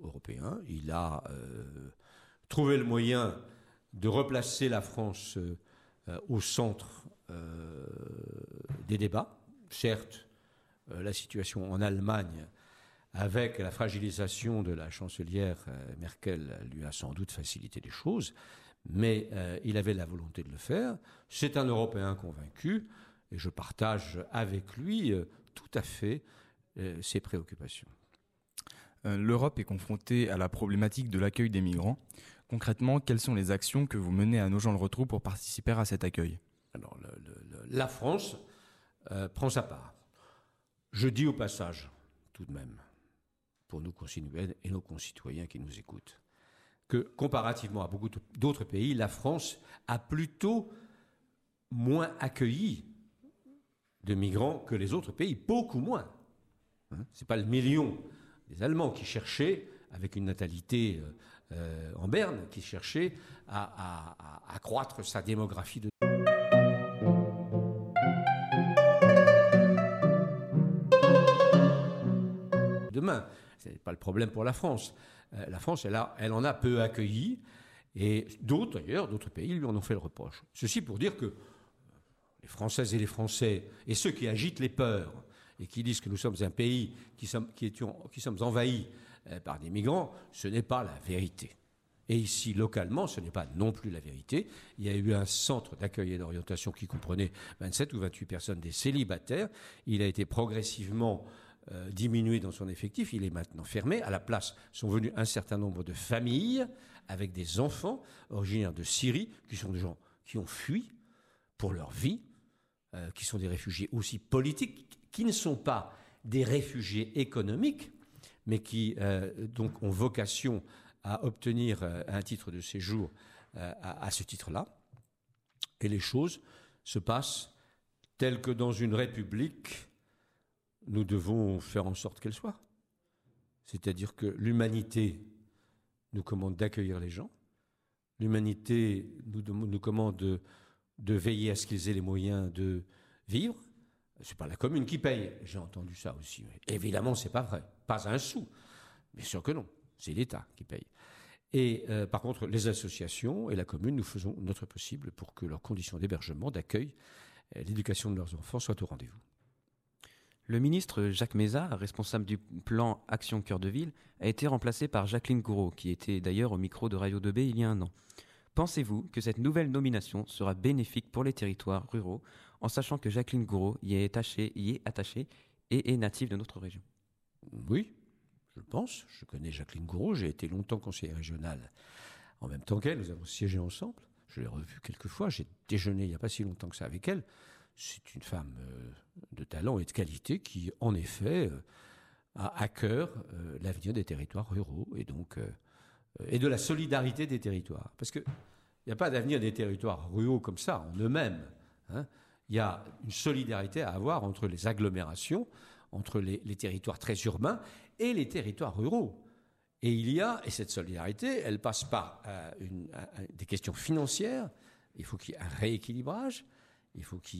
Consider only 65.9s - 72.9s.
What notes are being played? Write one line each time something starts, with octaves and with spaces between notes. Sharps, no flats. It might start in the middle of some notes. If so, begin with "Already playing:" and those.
B2 F#3 C#5
D#5
B2 F#3 D#5
A2 F3
A2 F3
F5
C3 F3 F#5
G5
C3 F3 G#5
D5
A#2 F#3 C#5 D5
C#5
D5
A#2 F#3 D5
E5
C3 D#3 F#3 D5
C3 D#3 F#3
C5
C#3 F3 C#5
C5
C5
C#5
C#3 F3 D5
B2 F#3
B2 F#3 C#5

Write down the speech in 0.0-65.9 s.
européen. Il a euh, trouvé le moyen de replacer la France euh, au centre des débats. Certes, la situation en Allemagne, avec la fragilisation de la chancelière Merkel, lui a sans doute facilité les choses, mais il avait la volonté de le faire. C'est un Européen convaincu, et je partage avec lui tout à fait ses préoccupations. L'Europe est confrontée à la problématique de l'accueil des migrants. Concrètement, quelles sont les actions que vous menez à nos gens le retour pour participer à cet accueil? Alors, le, le, la France euh, prend sa part. Je dis au passage, tout de même, pour nos concitoyens et nos concitoyens qui nous écoutent, que comparativement à beaucoup d'autres pays, la France a plutôt moins accueilli de migrants que les autres pays, beaucoup moins. Hein C'est pas le million des Allemands qui cherchaient avec une natalité euh, en berne, qui cherchait à, accroître sa démographie de